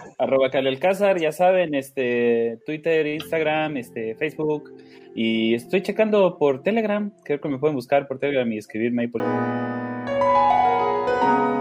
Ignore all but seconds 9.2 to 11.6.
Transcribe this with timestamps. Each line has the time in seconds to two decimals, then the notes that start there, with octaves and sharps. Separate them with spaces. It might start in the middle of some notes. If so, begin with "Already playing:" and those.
Already playing: A#2 G#3 B3 D#4 B4
10.07 C#5
10.21 B5
10.35 G#5
10.50 F#5
10.65 A#4
10.79 G#4
11.07 B4
11.21 C#3 G#3 B3 A#5